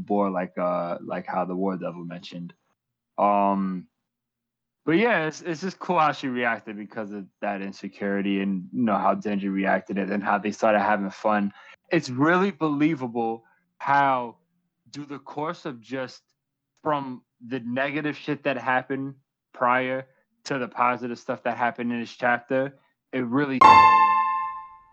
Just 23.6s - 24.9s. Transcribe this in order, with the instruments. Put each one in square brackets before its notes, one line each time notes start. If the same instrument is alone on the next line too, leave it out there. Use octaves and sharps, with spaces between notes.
[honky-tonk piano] A5 C6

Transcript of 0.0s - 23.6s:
a bore like uh like how the war devil mentioned. Um but yeah it's, it's just cool how she reacted because of that insecurity and you know how Denji reacted it and how they started having fun. It's really believable how do the course of just from the negative shit that happened prior to the positive stuff that happened in this chapter, it really